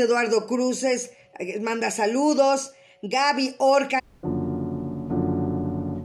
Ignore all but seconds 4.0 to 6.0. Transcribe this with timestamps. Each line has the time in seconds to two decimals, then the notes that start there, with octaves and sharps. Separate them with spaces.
4.23 F#1 F#2 D3 F3
5.10 F#1 F#2 D3 F3